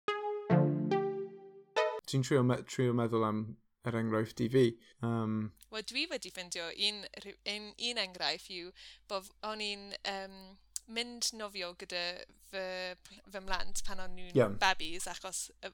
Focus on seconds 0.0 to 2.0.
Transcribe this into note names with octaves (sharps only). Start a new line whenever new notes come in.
G#4
D3 F3 A3
G4
A4 B4 D#5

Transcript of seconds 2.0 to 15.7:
Ti'n trio, me trio meddwl am er enghraifft i fi. Um... Wel, dwi wedi ffindio un, un, un enghraifft yw bod o'n i'n um, mynd nofio gyda fy, fy mlant pan o'n nhw'n yeah. babis achos